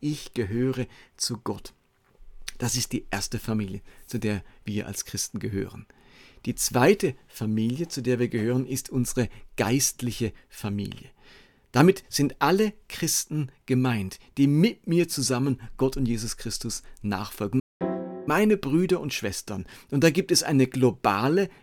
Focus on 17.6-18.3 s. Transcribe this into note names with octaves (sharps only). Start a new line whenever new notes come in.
F#3 C4 E4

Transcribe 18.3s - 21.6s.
Meine Brüder und Schwestern. Und da gibt es eine globale